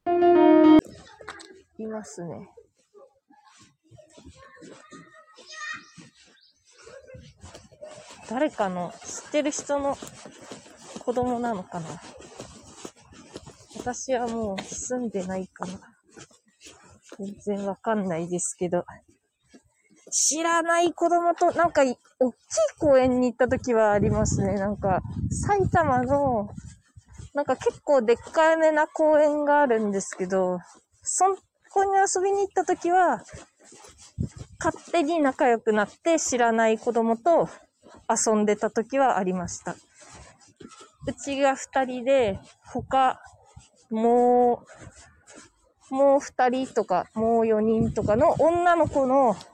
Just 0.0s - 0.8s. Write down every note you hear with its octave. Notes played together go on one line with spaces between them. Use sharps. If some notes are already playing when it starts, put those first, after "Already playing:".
F4
F4
D#4
D#4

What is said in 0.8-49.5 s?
いますね。誰かの知ってる人の子供なのかな？私はもう住んでないから、全然わかんないですけど。知らない子供と、なんか、大きい公園に行った時はありますね。なんか、埼玉の、なんか結構でっかいめな公園があるんですけど、そこに遊びに行った時は、勝手に仲良くなって知らない子供と遊んでた時はありました。うちが二人で、他、もう、もう二人とか、もう四人とかの女の子の、